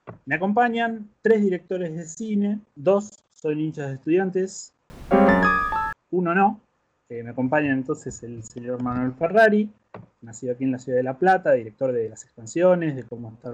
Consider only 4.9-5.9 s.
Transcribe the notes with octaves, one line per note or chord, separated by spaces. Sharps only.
G3 G#3 C4 G4 C#5 F5
F#2 A6
D6 D#6 G#6
A5 E6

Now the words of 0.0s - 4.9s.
me acompañan tres directores de cine, dos son hinchas de estudiantes,